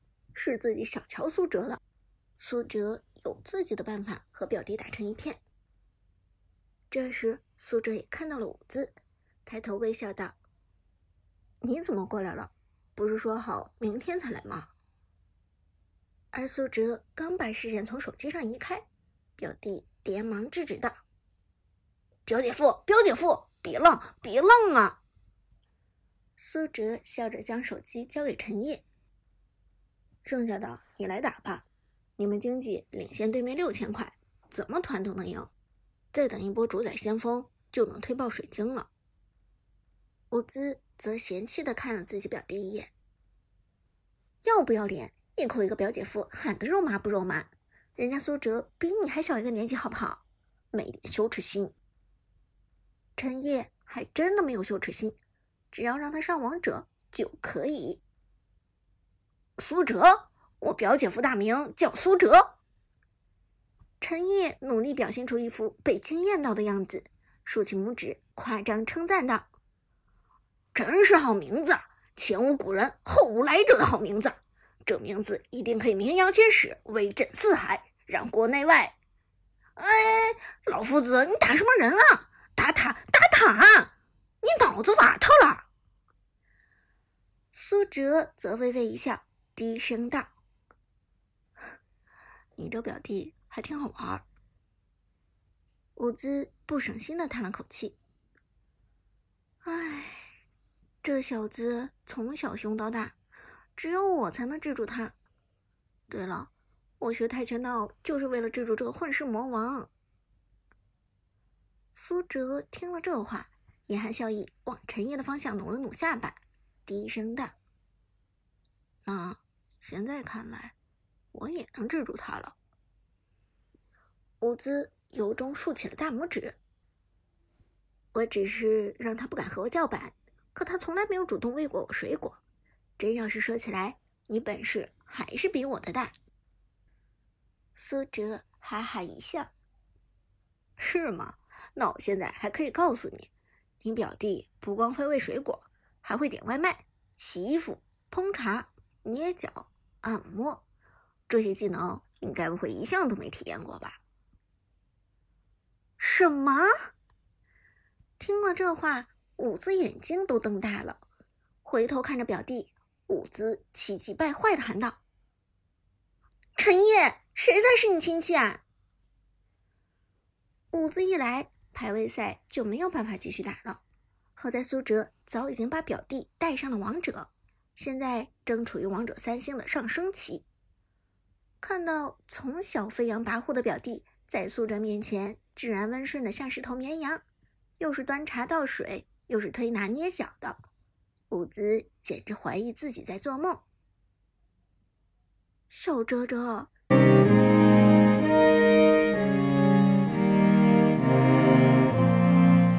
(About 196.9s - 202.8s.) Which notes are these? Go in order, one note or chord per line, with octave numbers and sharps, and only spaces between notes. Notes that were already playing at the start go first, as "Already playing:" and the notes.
Already playing: C3 D#3 G3 C#4 G4
A#2 G#3 C4 D#4 G#4
G#3 D#4 A#4 D#5
C#3 G3 C#4 G#4
D#3 G3 A#3
C3 D#3 A#3
A#2 F3 C4